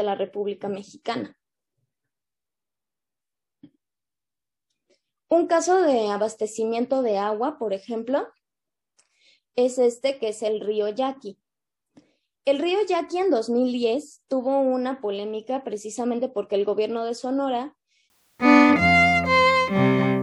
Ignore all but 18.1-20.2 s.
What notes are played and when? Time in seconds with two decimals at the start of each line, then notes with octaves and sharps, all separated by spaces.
18.41 B3 D4
18.77 F2 F5
19.27 C5
19.72 C3 G3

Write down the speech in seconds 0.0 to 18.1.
la República Mexicana. Un caso de abastecimiento de agua, por ejemplo, es este que es el río Yaqui. El río Yaqui en 2010 tuvo una polémica precisamente porque el gobierno de Sonora